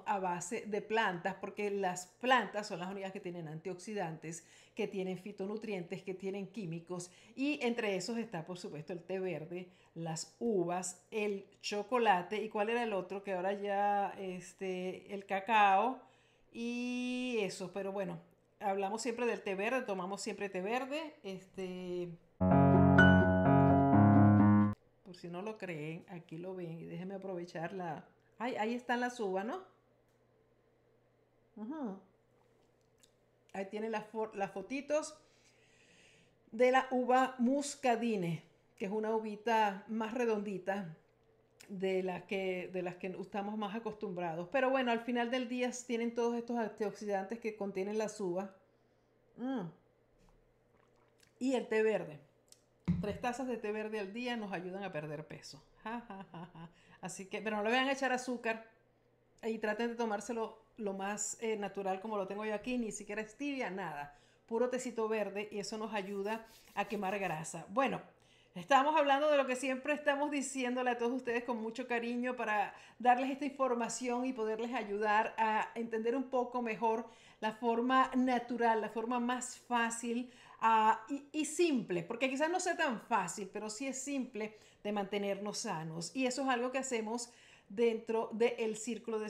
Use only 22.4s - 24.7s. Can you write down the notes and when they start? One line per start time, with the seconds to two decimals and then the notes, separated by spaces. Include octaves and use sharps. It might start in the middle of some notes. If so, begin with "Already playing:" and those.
Already playing: F#2
22.51 C#3
22.74 F#2
22.98 F#2 F#6
23.22 F#2
23.45 C#3
23.70 C#3
23.93 G#2
24.16 G#2
24.40 G#2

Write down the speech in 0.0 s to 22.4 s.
a base de plantas, porque las plantas son las únicas que tienen antioxidantes, que tienen fitonutrientes, que tienen químicos. Y entre esos está, por supuesto, el té verde, las uvas, el chocolate. ¿Y cuál era el otro? Que ahora ya, este, el cacao. Y eso, pero bueno, hablamos siempre del té verde, tomamos siempre té verde. Este,